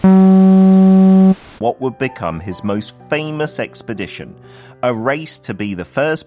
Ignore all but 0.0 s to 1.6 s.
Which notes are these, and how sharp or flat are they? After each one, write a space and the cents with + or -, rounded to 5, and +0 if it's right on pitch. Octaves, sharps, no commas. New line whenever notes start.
F#3 +45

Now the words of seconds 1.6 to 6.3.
what would become his most famous expedition, a race to be the first